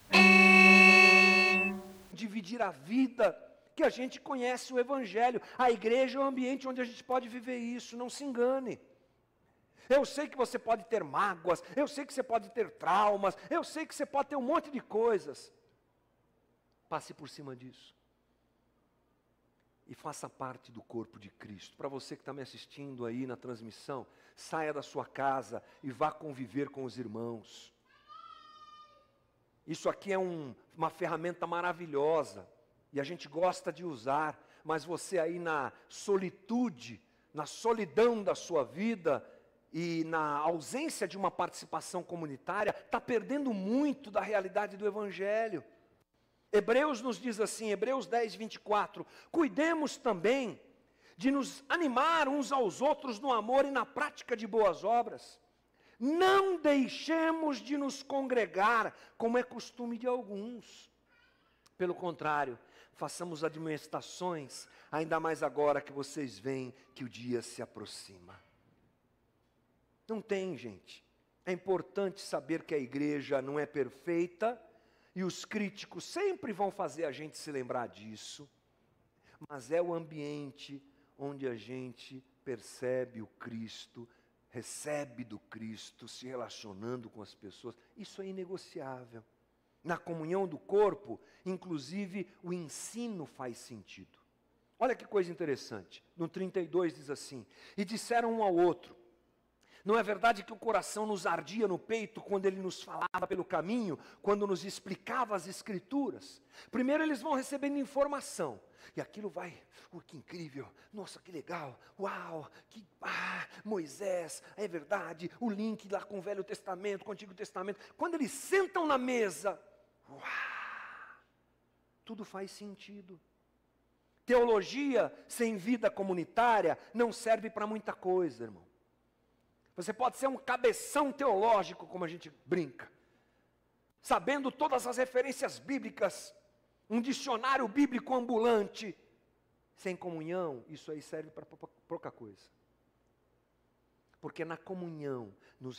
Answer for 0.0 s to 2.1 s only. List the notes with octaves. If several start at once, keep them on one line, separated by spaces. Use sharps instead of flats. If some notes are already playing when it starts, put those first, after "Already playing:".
G3 F#4 E7